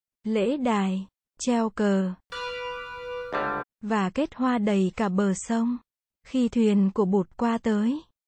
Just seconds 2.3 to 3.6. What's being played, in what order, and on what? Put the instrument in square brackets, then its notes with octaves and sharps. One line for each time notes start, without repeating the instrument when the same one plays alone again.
[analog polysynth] B4 D6 F6
[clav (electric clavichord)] C#2 D3 G3